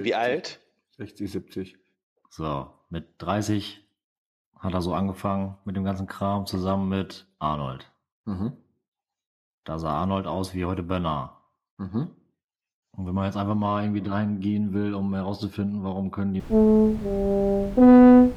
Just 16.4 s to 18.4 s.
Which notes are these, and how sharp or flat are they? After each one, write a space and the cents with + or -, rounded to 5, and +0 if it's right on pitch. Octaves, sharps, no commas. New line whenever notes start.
A3 -30
G3 +20
B3 +15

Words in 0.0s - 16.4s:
Wie alt? 60, 70. So, mit 30 hat er so angefangen mit dem ganzen Kram zusammen mit Arnold. Mhm. Da sah Arnold aus wie heute Bernard. Mhm. Und wenn man jetzt einfach mal irgendwie dahin gehen will, um herauszufinden, warum können die